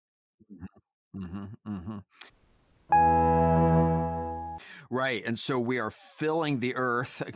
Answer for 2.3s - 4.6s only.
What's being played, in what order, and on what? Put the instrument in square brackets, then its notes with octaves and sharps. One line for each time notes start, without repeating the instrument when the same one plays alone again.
[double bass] E2 E3 [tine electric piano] G#5